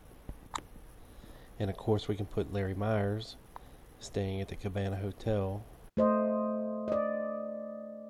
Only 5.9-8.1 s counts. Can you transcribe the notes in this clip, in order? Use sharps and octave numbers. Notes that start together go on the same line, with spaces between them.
A3 C5 D#5
D5 D#5